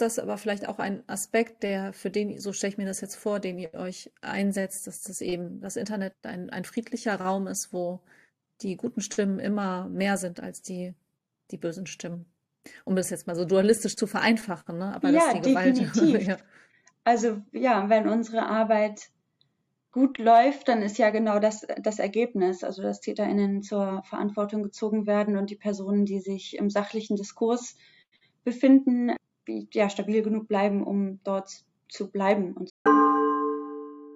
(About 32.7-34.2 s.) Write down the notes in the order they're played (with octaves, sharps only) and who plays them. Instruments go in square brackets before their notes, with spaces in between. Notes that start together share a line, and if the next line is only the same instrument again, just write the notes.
[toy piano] D4 A4 C6